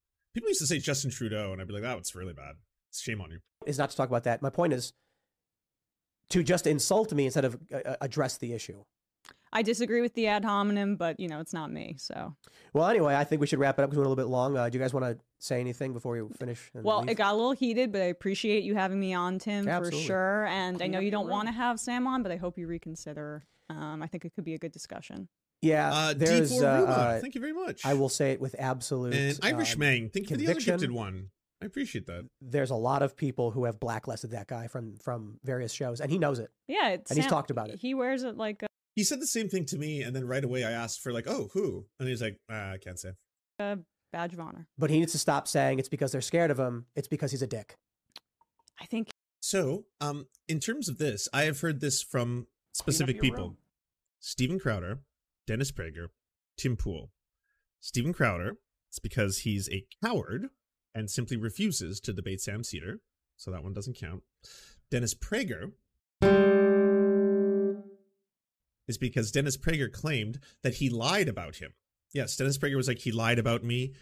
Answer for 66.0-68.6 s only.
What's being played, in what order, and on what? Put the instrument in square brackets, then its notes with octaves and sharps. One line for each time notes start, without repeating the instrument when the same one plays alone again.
[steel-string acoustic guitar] G3 G#3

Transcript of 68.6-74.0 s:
is because Dennis Prager claimed that he lied about him. Yes, Dennis Prager was like, he lied about me.